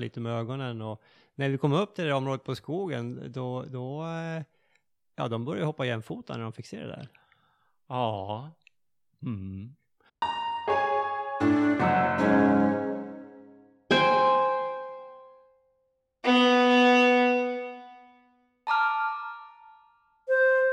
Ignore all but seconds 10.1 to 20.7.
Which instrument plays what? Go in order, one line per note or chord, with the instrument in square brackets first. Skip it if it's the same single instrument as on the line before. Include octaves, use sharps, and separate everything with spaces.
[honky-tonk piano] A#5
G#4 C#5 G#5
[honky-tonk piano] A2 [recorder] D4
[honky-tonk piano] F#1 F#3 E6 [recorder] F#5
[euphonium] G#2 [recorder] C#4
[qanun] C5 G5 G#5
[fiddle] B3
[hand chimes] A5 A#5 D6 F6
[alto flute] C5